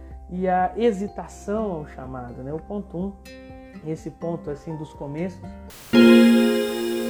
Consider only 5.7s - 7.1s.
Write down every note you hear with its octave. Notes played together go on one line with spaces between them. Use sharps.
A#3 F4 G#4 C5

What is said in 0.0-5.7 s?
e a hesitação ao chamado. Né? O ponto 1, um, esse ponto assim dos começos,